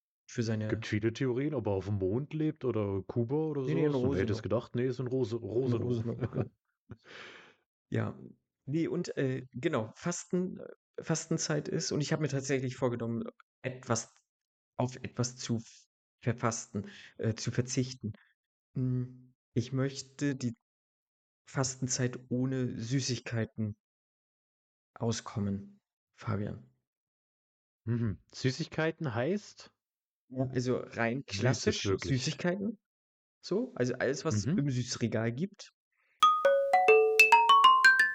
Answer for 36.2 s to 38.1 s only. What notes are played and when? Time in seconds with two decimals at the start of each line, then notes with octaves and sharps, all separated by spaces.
36.23 D#6
36.45 C#5
36.73 F#5
36.88 A4
37.20 E7
37.32 A#5
37.49 C#6
37.64 C6
37.85 G6
37.99 A6